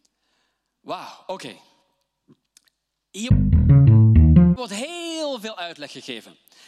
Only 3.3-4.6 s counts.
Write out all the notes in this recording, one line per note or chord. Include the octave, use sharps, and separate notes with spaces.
G1
D#1
C#3
A2
D#2
F3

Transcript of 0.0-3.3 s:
Wauw, oké. Hier